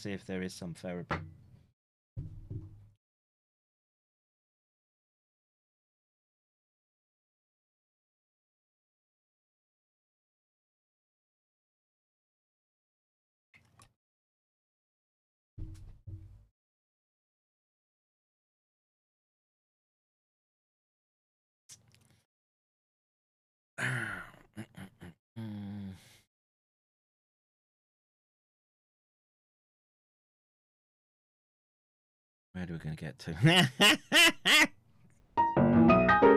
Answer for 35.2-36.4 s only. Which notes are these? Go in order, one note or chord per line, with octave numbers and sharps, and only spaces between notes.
A#5
G1 A#2
A#2 E3
B1 E5 D#6 D#7
G#5 D#6 G6 A#6
G#3 C#4 G4 A4 A#4 A#5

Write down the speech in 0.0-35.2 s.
see if there is some therapy. Where are we going to get to?